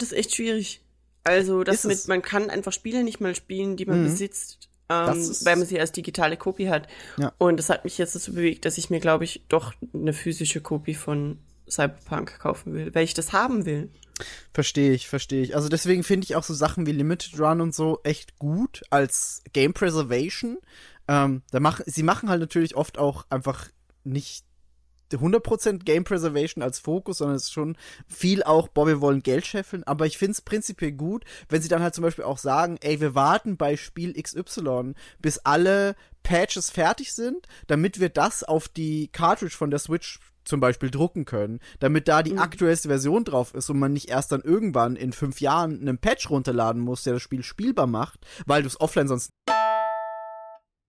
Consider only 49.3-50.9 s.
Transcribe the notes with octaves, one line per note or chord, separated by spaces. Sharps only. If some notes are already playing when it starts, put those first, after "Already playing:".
E5 A5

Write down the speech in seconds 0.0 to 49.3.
das echt schwierig. Also, das Ist mit, es. man kann einfach Spiele nicht mal spielen, die man besitzt, ähm, weil man sie als digitale Kopie hat. Ja. Und das hat mich jetzt dazu bewegt, dass ich mir, glaube ich, doch eine physische Kopie von Cyberpunk kaufen will, weil ich das haben will. Verstehe ich, verstehe ich. Also deswegen finde ich auch so Sachen wie Limited Run und so echt gut als Game Preservation. Ähm, da machen, sie machen halt natürlich oft auch einfach nicht 100% Game Preservation als Fokus, sondern es ist schon viel auch, boah, wir wollen Geld scheffeln, aber ich finde es prinzipiell gut, wenn sie dann halt zum Beispiel auch sagen, ey, wir warten bei Spiel XY, bis alle Patches fertig sind, damit wir das auf die Cartridge von der Switch zum Beispiel drucken können, damit da die aktuellste Version drauf ist und man nicht erst dann irgendwann in fünf Jahren einen Patch runterladen muss, der das Spiel spielbar macht, weil du es offline sonst